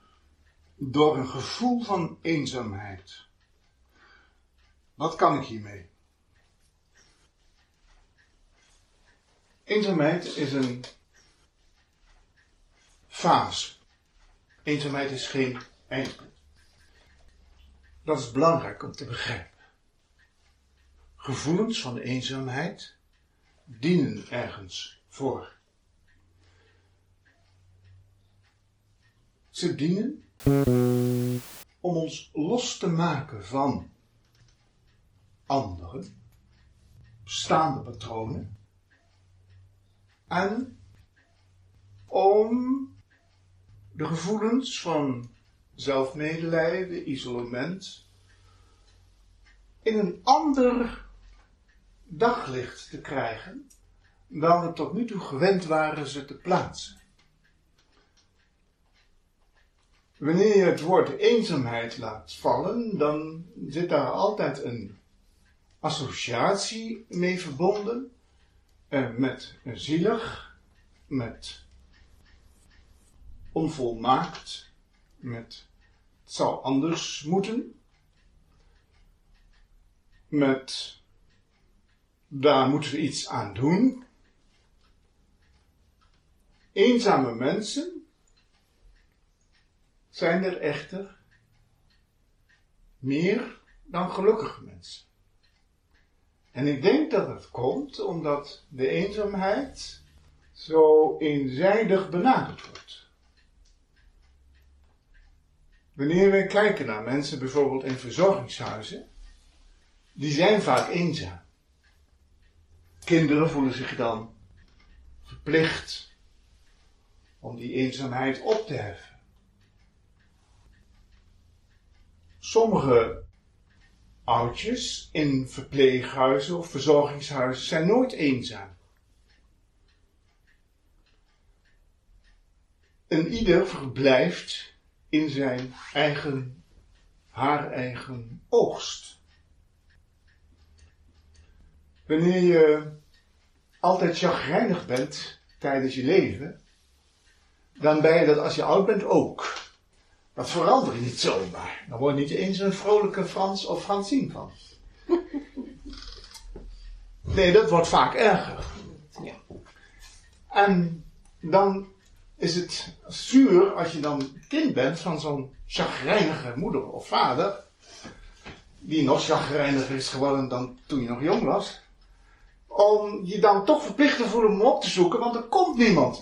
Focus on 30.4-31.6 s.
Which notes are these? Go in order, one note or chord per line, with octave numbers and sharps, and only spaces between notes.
C#3
B2